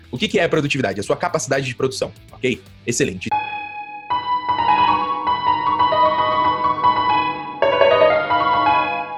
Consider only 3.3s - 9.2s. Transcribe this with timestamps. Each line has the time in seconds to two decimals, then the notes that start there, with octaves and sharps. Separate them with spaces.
3.31 G#5
4.10 B5
4.49 B5
4.58 A#5
4.68 G#5
4.78 B5
4.88 C#6
5.27 B5
5.47 A#5
5.66 C#6
5.79 B5
5.92 D#5
6.05 C#6
6.18 B5
6.32 C#6
6.45 B5
6.64 C#6
6.84 B5
6.96 B5
7.09 G#5
7.62 C#5
7.72 B4
7.81 C#5
7.91 D#5
8.01 D#5
8.10 F5
8.30 B5
8.40 C#6
8.53 B5
8.66 G#5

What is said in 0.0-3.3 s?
O que, que é produtividade? A sua capacidade de produção, ok? Excelente.